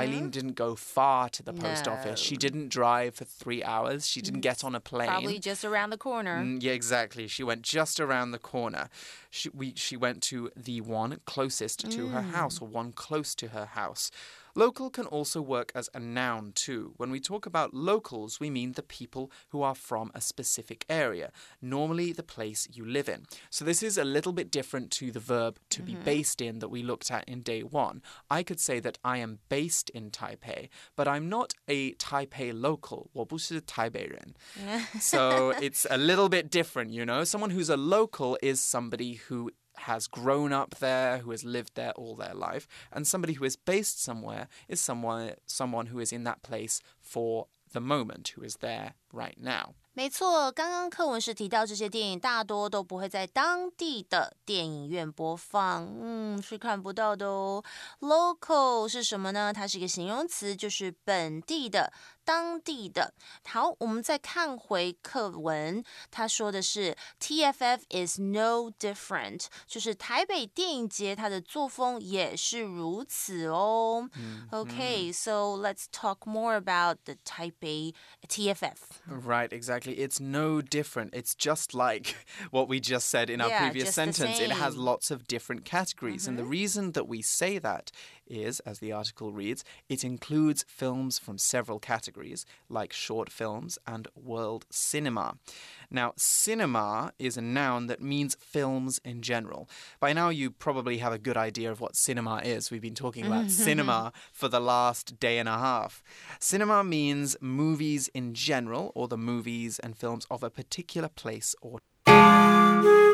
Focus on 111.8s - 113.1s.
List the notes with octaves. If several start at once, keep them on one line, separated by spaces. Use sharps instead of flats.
F3 G#3 D6
G#4